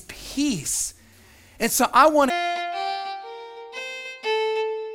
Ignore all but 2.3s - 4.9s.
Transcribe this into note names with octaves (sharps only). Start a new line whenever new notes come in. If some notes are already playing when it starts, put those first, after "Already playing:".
Already playing: F4
G4
A#4
C5
A4